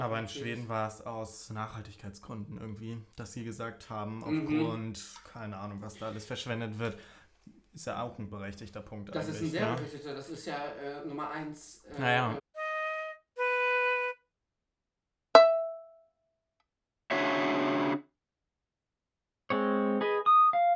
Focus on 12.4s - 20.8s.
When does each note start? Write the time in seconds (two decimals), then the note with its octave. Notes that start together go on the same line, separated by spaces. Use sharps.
12.55 D#5
13.37 B4
15.35 E5
17.11 C#3 D4 F#4 C#5 E5
19.50 G#3 C4 C#5
20.01 G#4 B4 D#5
20.26 D#6
20.53 F5